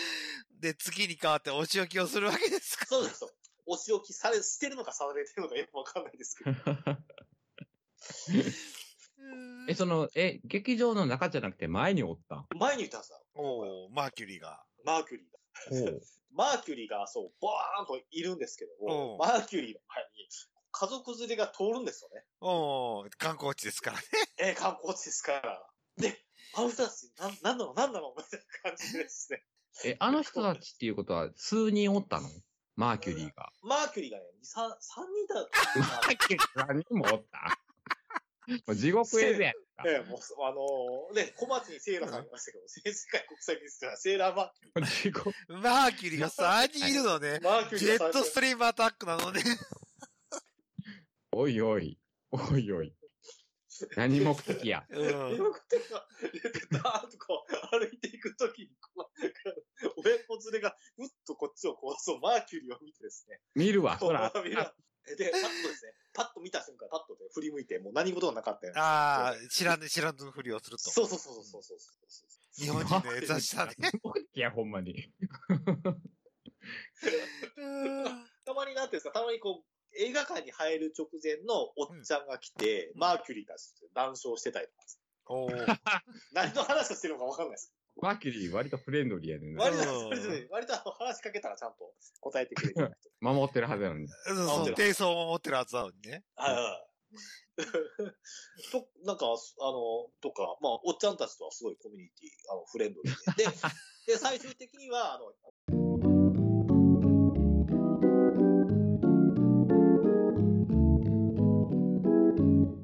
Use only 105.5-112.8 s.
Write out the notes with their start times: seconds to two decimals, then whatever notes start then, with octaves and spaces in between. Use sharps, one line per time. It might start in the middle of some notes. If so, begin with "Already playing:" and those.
105.68 F2 D3 F3 A#3
106.02 F#2 D3 F#3 B3 D4
106.35 A2 E3 G3
106.69 F#2 C#3 F#3 A3 C#4
107.02 G2 D#3 G#3 C#4
107.35 D2 D3 F3 G#3
107.68 E3 G3 B3 D#4
108.02 G3 C4 D#4 F#4 B4
108.36 F#3 B3 D4 G4
108.69 G#2 D#3 G#3
109.03 D#3 F#3 A3 C#4 F4
109.36 B2 F#3 A3 D4
109.69 F3 G#3 C#4 F4 A4
110.03 G3 A#3 D#4 G#4
110.36 G#2 F3 G#3
110.70 D2 C#3 E3 A3
111.03 G#2 E3 A3
111.37 G#2 D#3 G#3 B3
111.70 D3 F#3 B3
112.04 G3 B3 E4 G#4
112.37 F#2 D#3 G#3 C#4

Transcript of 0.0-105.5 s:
で、月に変わってお仕置きをするわけですか。そうですそう。お仕置きされ、してるのかされてるのかよくわかんないですけど。え、その、え、劇場の中じゃなくて前におったん？前に言ったんですよ。おーマーキュリーが。マーキュリーが。マーキュリーが、そう、バーンといるんですけども、うんマーキュリーの前に家族連れが通るんですよね。おー観光地ですからね。えー観光地ですから。で、あの人たち、なん、なんなのなんなのみたいな感じですね。え、あの人たちっていうことは数人おったの？マーキュリーが。マーキュリーがね、3、三人だ。マーキュリー何人もおった？地獄絵図やんか。ええもう、あのーね、小町にセーラーさんいましたけど、世界国際技術はセーラーマーキュリ 地獄。マーキュリーが3人いるのねー。。マーキュリジェーがットストリームアタックなのね。おいおい。おいおい。何目的や？うん。よくてが、ダーッとこう、歩いていくときに、こう、親子連れが、ふっとこっちをこう、そう、マーキュリーを見てですね。見るわ、そら。で、パッとですね、パッと見た瞬間、パッとで振り向いて、もう何事もなかったよね。ああ、知らん、知らんふりをすると。そうそうそうそうそうそうそう。日本人の優しさね。何目的や、ほんまに。たまになんていうんですか、たまにこう、映画館に入る直前のおっちゃんが来て、うんマーキュリーたちと談笑してたりとかおー何の話をしてるのかわかんないです。マーキュリー割とフレンドリーやねんな。割と、うん割とね、割とあの話しかけたらちゃんと答えてくれる。守ってるはずなのに。そうそう、低層も持ってるはずなのにね。はいはい。と、なんか、あの、とか、まあ、おっちゃんたちとはすごいコミュニティ、あの、フレンドリーで。で、で、最終的には、あの、